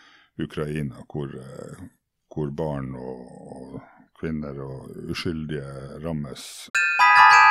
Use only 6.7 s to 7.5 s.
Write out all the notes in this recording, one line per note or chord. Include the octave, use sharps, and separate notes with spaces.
F6 G6 A6 D#7 E7
G#5 B5 D#6 G#6 B6
A5 B5 D6 F6 G#6 A6
A5 B5 G6 G#6 D7 E7